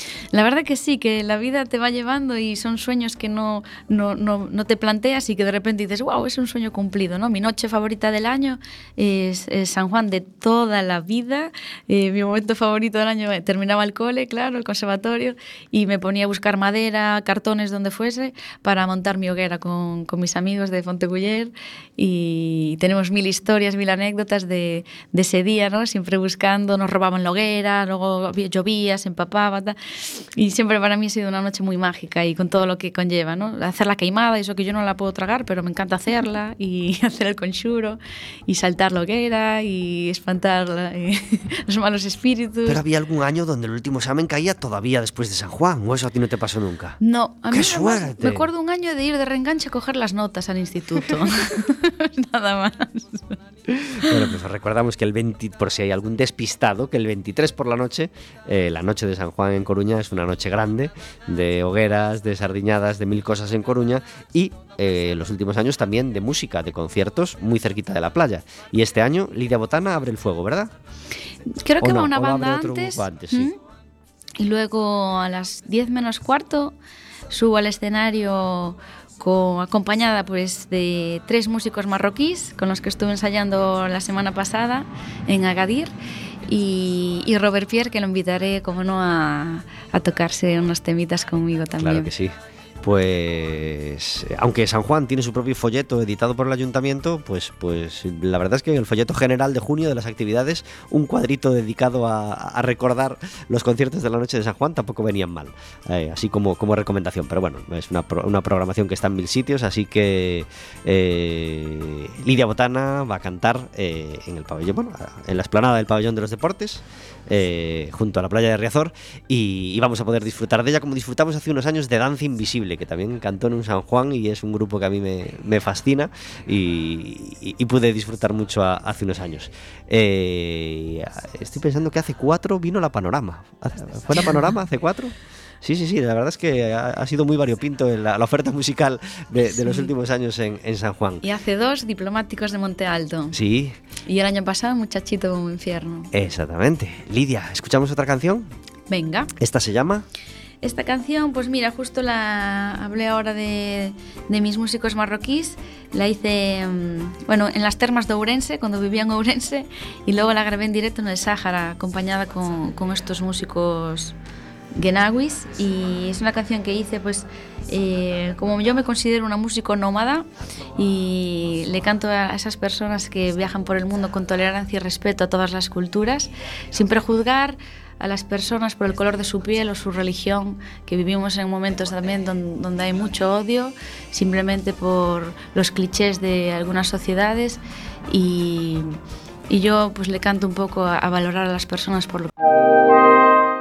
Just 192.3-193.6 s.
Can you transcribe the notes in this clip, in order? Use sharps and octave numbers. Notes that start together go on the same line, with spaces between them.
C3 D#3 A#3 D#5 G5
C5 D#5